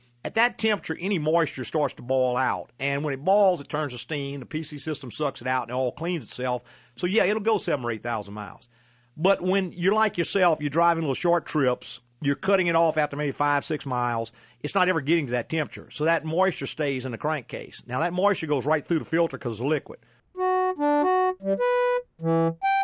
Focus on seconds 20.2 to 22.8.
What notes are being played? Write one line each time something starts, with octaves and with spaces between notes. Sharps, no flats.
F#4
D4
F#4
G3
B4
E3
G5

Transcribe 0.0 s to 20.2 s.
At that temperature, any moisture starts to boil out. And when it boils, it turns to steam. The PC system sucks it out and the oil cleans itself. So, yeah, it'll go seven or 8,000 miles. But when you're like yourself, you're driving little short trips, you're cutting it off after maybe five, six miles, it's not ever getting to that temperature. So that moisture stays in the crankcase. Now, that moisture goes right through the filter because it's liquid.